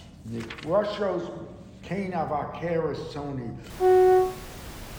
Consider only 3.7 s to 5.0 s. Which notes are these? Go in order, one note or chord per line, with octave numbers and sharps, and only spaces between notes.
F#4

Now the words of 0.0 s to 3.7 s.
Nikrashos Cain Avakeres Sony.